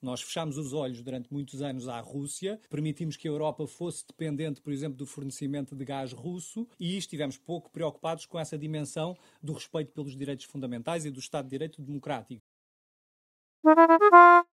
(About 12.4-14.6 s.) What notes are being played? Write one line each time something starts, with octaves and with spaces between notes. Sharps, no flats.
D#4
E4
E4
G#4
F4